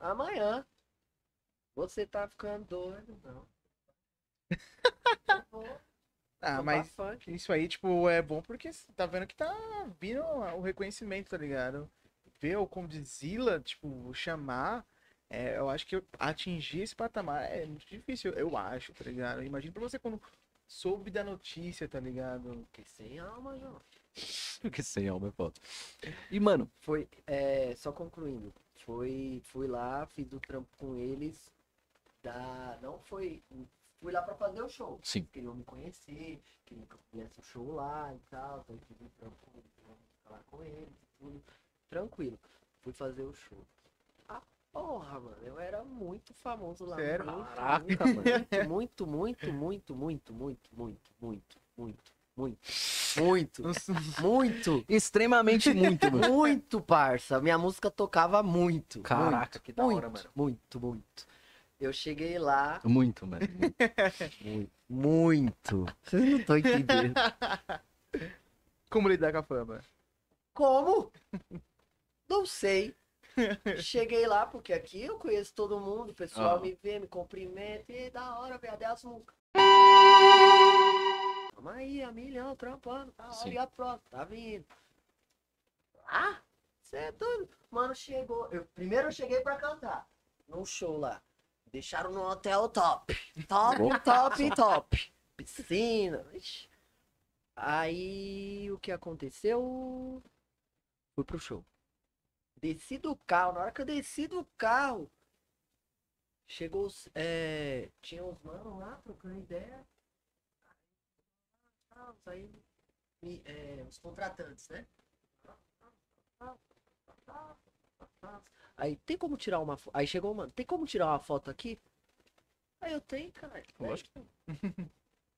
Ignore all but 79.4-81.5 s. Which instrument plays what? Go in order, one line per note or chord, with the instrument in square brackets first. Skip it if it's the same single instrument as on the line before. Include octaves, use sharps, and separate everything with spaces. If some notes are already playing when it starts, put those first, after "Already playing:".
[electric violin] G4 B5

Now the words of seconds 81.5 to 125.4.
Tamo aí, a milhão, trampando, da hora, e a próxima, tá vindo. Ah, você é doido. Mano, chegou, eu, primeiro eu cheguei pra cantar, num show lá. Deixaram no hotel top, top, top, top. Piscina, ixi. Aí, o que aconteceu? Fui pro show. Desci do carro, na hora que eu desci do carro, chegou os. É, tinha os manos lá trocando ideia. Aí, me- é, os contratantes, né? Aí, tem como tirar uma foto? Aí chegou, mano, tem como tirar uma foto aqui? Aí eu tenho, cara. Lógico.